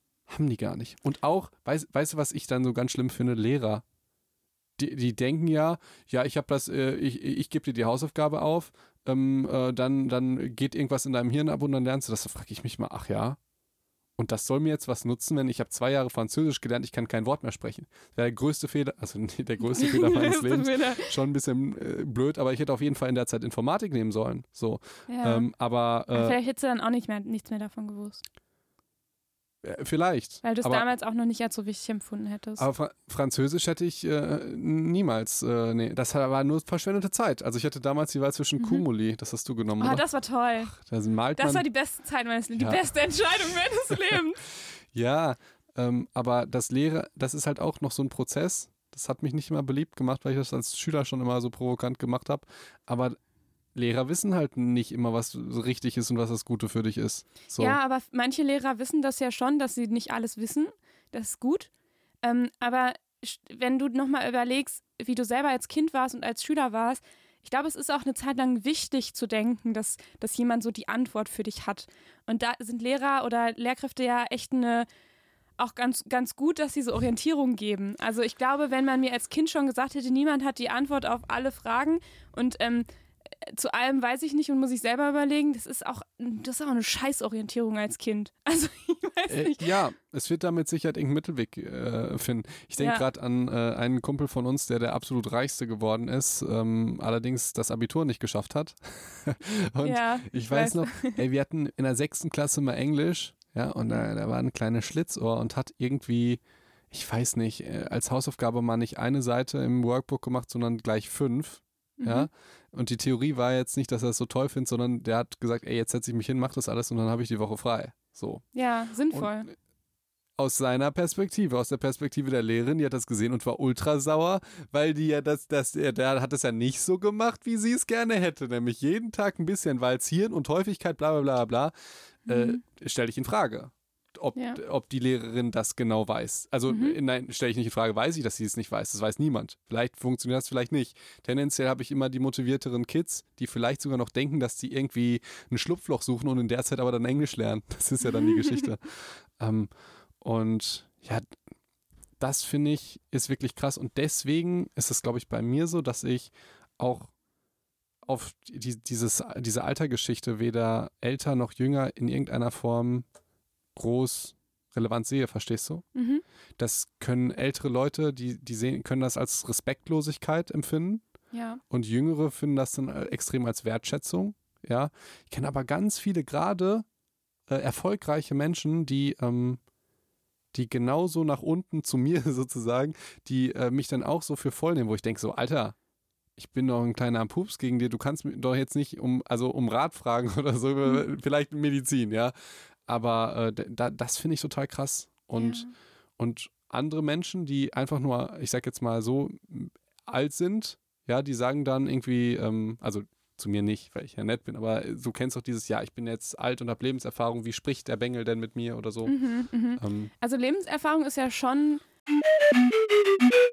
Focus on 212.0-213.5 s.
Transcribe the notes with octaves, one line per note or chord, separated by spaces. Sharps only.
D4
D#5
D5
B3
A4
G#4
G4
B3
B4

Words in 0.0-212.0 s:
haben die gar nicht. Und auch, weißt, weißt du, was ich dann so ganz schlimm finde? Lehrer. Die, die denken ja, ja, ich habe das, äh, ich, ich gebe dir die Hausaufgabe auf, ähm, äh, dann, dann geht irgendwas in deinem Hirn ab und dann lernst du das. Da frage ich mich mal, ach ja, und das soll mir jetzt was nutzen, wenn ich habe zwei Jahre Französisch gelernt, ich kann kein Wort mehr sprechen. Das wäre der größte Fehler, also der größte Fehler meines Lebens. Schon ein bisschen äh, blöd, aber ich hätte auf jeden Fall in der Zeit Informatik nehmen sollen. So. Ja. Ähm, aber äh, vielleicht hättest du dann auch nicht mehr, nichts mehr davon gewusst. Äh, vielleicht. Weil du es damals auch noch nicht als so wichtig empfunden hättest. Aber Fra Französisch hätte ich äh, niemals, äh, nee, das war nur verschwendete Zeit. Also ich hatte damals die Wahl zwischen mhm. Kumuli, das hast du genommen. Oh, oder? das war toll. Ach, das malt das war die beste Zeit meines Lebens, ja. die beste Entscheidung meines Lebens. ja, ähm, aber das Lehre, das ist halt auch noch so ein Prozess. Das hat mich nicht immer beliebt gemacht, weil ich das als Schüler schon immer so provokant gemacht habe. Aber Lehrer wissen halt nicht immer, was richtig ist und was das Gute für dich ist. So. Ja, aber manche Lehrer wissen das ja schon, dass sie nicht alles wissen. Das ist gut. Ähm, aber wenn du nochmal überlegst, wie du selber als Kind warst und als Schüler warst, ich glaube, es ist auch eine Zeit lang wichtig zu denken, dass, dass jemand so die Antwort für dich hat. Und da sind Lehrer oder Lehrkräfte ja echt eine, auch ganz, ganz gut, dass sie so Orientierung geben. Also ich glaube, wenn man mir als Kind schon gesagt hätte, niemand hat die Antwort auf alle Fragen und ähm, zu allem weiß ich nicht und muss ich selber überlegen. Das ist auch, das ist auch eine Scheißorientierung als Kind. Also ich weiß äh, nicht. Äh, ja, es wird damit sicher irgendeinen Mittelweg äh, finden. Ich denke ja. gerade an äh, einen Kumpel von uns, der der absolut reichste geworden ist, ähm, allerdings das Abitur nicht geschafft hat. und ja, ich, ich weiß, weiß noch, ey, wir hatten in der sechsten Klasse mal Englisch, ja, und da, da war ein kleines Schlitzohr und hat irgendwie ich weiß nicht, äh, als Hausaufgabe mal nicht eine Seite im Workbook gemacht, sondern gleich fünf. Mhm. Ja. Und die Theorie war jetzt nicht, dass er es so toll findet, sondern der hat gesagt, ey, jetzt setze ich mich hin, mach das alles und dann habe ich die Woche frei. So. Ja, sinnvoll. Und aus seiner Perspektive, aus der Perspektive der Lehrerin, die hat das gesehen und war ultra sauer, weil die ja das, das, der hat es ja nicht so gemacht, wie sie es gerne hätte, nämlich jeden Tag ein bisschen Walzieren und Häufigkeit, bla bla bla bla, äh, mhm. äh, stelle ich in Frage ob, ja. ob die Lehrerin das genau weiß. Also mhm. nein, stelle ich nicht in Frage, weiß ich, dass sie es nicht weiß. Das weiß niemand. Vielleicht funktioniert das, vielleicht nicht. Tendenziell habe ich immer die motivierteren Kids, die vielleicht sogar noch denken, dass sie irgendwie ein Schlupfloch suchen und in der Zeit aber dann Englisch lernen. Das ist ja dann die Geschichte. Ähm, und ja, das finde ich ist wirklich krass. Und deswegen ist es, glaube ich, bei mir so, dass ich auch auf die, dieses, diese Altergeschichte weder älter noch jünger in irgendeiner Form groß relevant sehe, verstehst du? Mhm. Das können ältere Leute, die, die sehen, können das als Respektlosigkeit empfinden. Ja. Und Jüngere finden das dann extrem als Wertschätzung. Ja. Ich kenne aber ganz viele gerade äh, erfolgreiche Menschen, die, ähm, die genauso nach unten zu mir sozusagen, die äh, mich dann auch so für voll nehmen, wo ich denke, so, Alter, ich bin doch ein kleiner Pups gegen dir, du kannst mich doch jetzt nicht um, also um Rat fragen oder so, mhm. vielleicht Medizin, ja. Aber äh, da, das finde ich total krass. Und, ja. und andere Menschen, die einfach nur, ich sag jetzt mal so, alt sind, ja, die sagen dann irgendwie, ähm, also zu mir nicht, weil ich ja nett bin, aber du kennst doch dieses, ja, ich bin jetzt alt und habe Lebenserfahrung, wie spricht der Bengel denn mit mir oder so? Mhm, mh. ähm, also Lebenserfahrung ist ja schon